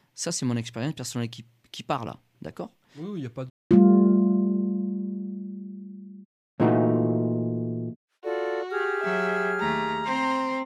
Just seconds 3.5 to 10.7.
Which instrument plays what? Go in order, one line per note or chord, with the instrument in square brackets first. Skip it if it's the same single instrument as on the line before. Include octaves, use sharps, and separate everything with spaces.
[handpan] G3 A3 F4
[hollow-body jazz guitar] A#2 E3 A3 D#4 F#4
[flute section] F4 A4 D5 [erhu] F#4
[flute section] G4 G#4 F6
[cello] F#3 [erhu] E5
[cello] D#2 A3 [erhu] A#5
[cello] C4 C5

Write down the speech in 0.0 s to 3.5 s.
Ça, c'est mon expérience personnelle qui, qui part là. D'accord Oui, oui, il n'y